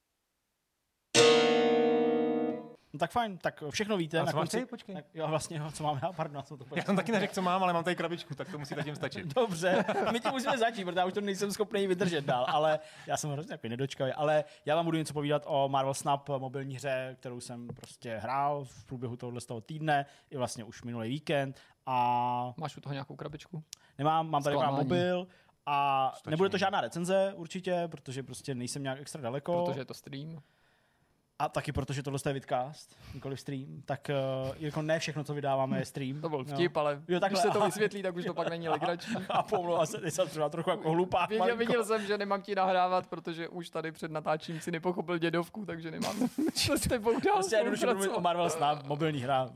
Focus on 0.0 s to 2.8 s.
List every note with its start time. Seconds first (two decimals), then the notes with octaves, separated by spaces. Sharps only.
1.15 G2 D#3 A#3 B3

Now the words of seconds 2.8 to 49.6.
No tak fajn, tak všechno víte. A na co konci... Počkej. Tak, jo, vlastně, jo, co máme já, pardon, já jsem to Já jsem taky neřekl, co mám, ale mám tady krabičku, tak to musí zatím stačit. Dobře, my tím musíme začít, protože já už to nejsem schopný vydržet dál, ale já jsem hrozně takový nedočkavý, ale já vám budu něco povídat o Marvel Snap mobilní hře, kterou jsem prostě hrál v průběhu tohohle z toho týdne, i vlastně už minulý víkend a Máš u toho nějakou krabičku? nemám, mám tady mám mobil a Stačí. nebude to žádná recenze určitě, protože prostě nejsem nějak extra daleko. Protože je to stream. A taky protože tohle je vidcast, nikoli stream, tak uh, jako ne všechno, co vydáváme, je stream. To byl vtip, jo. ale Jo, když takhle, se to vysvětlí, tak už to pak není legrační. A pomlouvám se, teď jsem třeba trochu jako hlupák. Věděl, malinko. viděl jsem, že nemám ti nahrávat, protože už tady před natáčím si nepochopil dědovku, takže nemám co s tebou dál Prostě jednoduše budu mluvit o. Marvel Snap, mobilní hra.